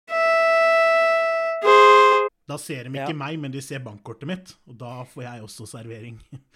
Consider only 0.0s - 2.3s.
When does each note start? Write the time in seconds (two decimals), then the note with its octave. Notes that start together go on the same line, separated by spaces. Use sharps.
0.11 E5
1.63 G#4 C5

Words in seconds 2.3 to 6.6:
Da ser de Ja. ikke meg, men de ser bankkortet mitt, og da får jeg også servering.